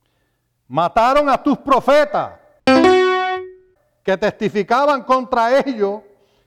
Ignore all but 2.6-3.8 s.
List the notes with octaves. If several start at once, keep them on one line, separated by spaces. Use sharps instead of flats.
C4
E4
F#4